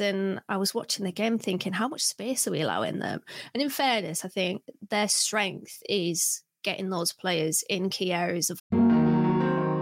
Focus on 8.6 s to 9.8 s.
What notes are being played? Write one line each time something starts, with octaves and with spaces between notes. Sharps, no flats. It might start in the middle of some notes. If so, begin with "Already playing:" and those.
F#3 A#3
D#3
F#3
F#3
C4
D#3